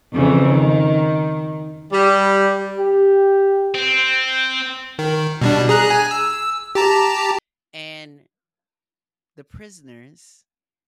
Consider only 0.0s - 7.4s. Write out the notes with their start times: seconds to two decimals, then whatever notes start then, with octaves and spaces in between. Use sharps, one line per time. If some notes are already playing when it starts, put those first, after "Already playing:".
0.13 F2 C#3 E3
0.50 D#3
1.93 G3
2.76 G4
3.75 C4
4.99 D#3
5.41 B2 G3 D4
5.69 G#4 A#5 F#6
5.90 G#5
6.11 E6
6.75 G4 A5 A#5